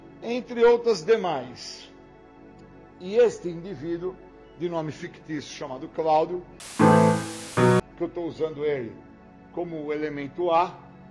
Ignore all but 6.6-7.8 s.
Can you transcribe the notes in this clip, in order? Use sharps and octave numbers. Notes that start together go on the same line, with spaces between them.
A2 E3 A3 C4
B2 F#3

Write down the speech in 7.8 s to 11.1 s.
que eu estou usando ele como elemento A,